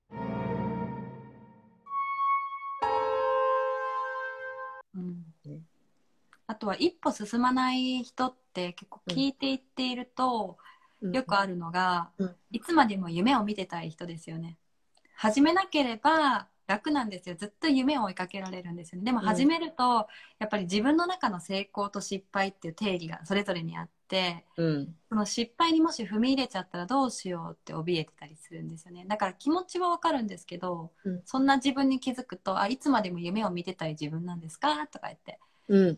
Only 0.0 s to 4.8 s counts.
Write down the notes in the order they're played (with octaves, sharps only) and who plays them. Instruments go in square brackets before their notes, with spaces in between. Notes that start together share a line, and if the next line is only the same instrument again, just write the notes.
[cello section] D2 A2 C3 F#3 G#3 A#4
[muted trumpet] C#6
[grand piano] A4 G#5 A#5 [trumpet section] C5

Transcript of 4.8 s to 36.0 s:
うんねあとは一歩進まない人って結構聞いていっていると、うんよくあるのが、うんいつまでも夢を見てたい人ですよね。始めなければ楽なんですよ。ずっと夢を追いかけられるんですよね。でもうん始めると、やっぱり自分の中の成功と失敗っていう定義がそれぞれにあって、うん。その失敗にもし踏み入れちゃったらどうしようって怯えてたりするんですよね。だから気持ちはわかるんですけど、うんそんな自分に気づくと、あ、いつまでも夢を見てたい自分なんですかとか言って、うん。